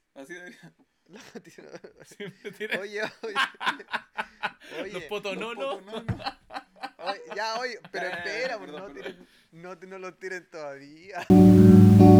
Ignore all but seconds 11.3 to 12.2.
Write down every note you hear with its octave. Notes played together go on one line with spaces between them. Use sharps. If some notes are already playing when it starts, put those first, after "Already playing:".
Already playing: G#2 F#3 D4 F#4
G#2
F#3 D4 F#4